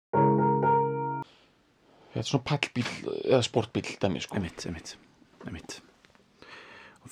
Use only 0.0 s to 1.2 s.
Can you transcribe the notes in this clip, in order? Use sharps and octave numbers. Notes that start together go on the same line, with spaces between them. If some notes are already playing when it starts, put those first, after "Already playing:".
C#3 E3 G#3 A#4 C#5
A#4
A#4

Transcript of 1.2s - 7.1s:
þetta er svona pallbíl eða sportbíl dæmi sko. einmitt, einmitt, einmitt og